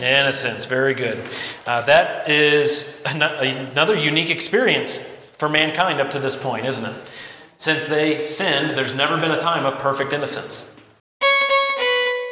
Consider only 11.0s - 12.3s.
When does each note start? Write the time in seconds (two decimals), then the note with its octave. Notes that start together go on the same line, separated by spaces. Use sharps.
11.22 C#5
11.50 C#5
11.78 B4